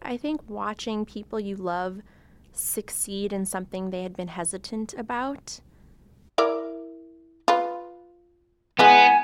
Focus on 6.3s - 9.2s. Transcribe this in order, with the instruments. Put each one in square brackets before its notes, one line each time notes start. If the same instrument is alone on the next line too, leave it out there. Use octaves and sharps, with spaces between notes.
[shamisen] E4 A#4 D5
F4 B4
[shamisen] E3 G#3 [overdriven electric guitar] B3 [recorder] G#5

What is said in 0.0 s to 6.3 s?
I think watching people you love succeed in something they had been hesitant about